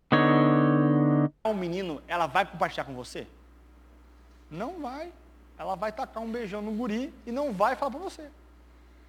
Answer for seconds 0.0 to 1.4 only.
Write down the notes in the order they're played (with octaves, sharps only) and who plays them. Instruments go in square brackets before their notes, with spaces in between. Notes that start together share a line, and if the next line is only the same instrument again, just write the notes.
[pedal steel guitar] D3 B3 D#4 C#5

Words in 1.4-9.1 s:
um menino, ela vai compartilhar com você? Não vai. Ela vai tacar um beijão no guri e não vai falar para você.